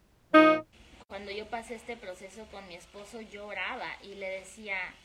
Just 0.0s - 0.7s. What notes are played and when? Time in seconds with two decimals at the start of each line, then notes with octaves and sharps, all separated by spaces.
0.33 A#2 F3 D#4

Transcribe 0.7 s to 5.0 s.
cuando yo pasé este proceso con mi esposo, yo oraba y le decía,